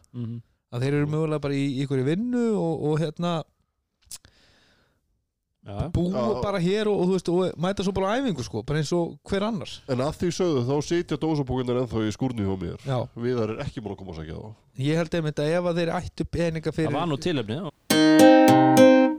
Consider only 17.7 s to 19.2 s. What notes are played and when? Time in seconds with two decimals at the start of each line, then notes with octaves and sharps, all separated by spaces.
17.90 D#3 D#4
18.19 C4
18.48 C3
18.77 C4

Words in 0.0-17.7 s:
Mm að þeir eru mögulega bara í, í ykkur vinnu og, og hérna já. búa Já. bara hér og, og, þú veist, og mæta svo bara á æfingu sko, bara eins og hver annar En að því sögðu þá sitja dósabókunar ennþá í skúrni hjá mér. Já. Viðar er ekki múin að koma að segja þá. Ég held einmitt að ef að þeir ættu peninga fyrir Það var nú tilefni, það